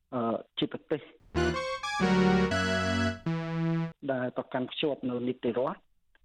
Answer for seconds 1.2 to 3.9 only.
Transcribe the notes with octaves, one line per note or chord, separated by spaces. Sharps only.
D#2 E3 F4 F#6
C5 C#6
G#5 D6 G#6
D2 F#3 G3 F#4 A#4
F#2 A#3 E5 F#6 G#6
E3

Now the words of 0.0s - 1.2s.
ជាប្រទេស